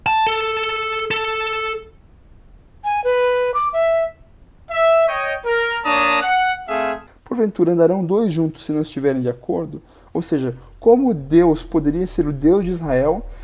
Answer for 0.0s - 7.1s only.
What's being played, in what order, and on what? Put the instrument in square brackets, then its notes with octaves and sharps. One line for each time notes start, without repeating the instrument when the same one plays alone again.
[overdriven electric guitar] A5
A4
A4
[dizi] G#5
B4
D6
E5
[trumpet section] E5
C#5 D#5 G5
A#4
A#3 D4 C#5 A5 A#5 D#6
F#5
A3 C4 G#4 E5 F5